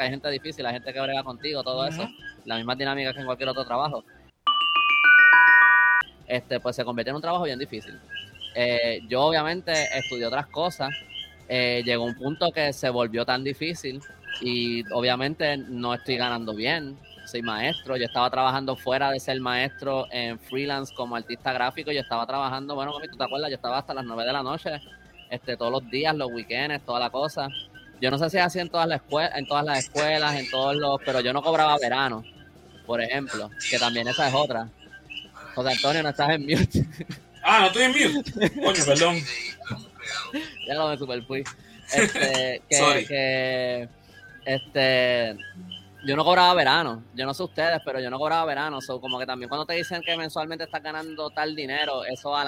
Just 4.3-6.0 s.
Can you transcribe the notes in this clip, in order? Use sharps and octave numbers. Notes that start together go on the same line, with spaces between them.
D6 F#7
F7
D6 D#7
D7
F#6
A#6
B5 G#6
A#6
D6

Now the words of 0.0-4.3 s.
Que hay gente difícil, hay gente que brega contigo, todo eso, la misma dinámica que en cualquier otro trabajo,